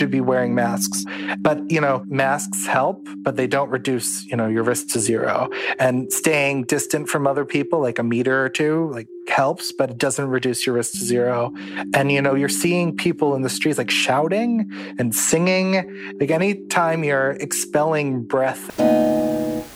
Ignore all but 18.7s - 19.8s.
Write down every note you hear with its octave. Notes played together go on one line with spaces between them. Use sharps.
D2 A#2 B3 D#4 G#5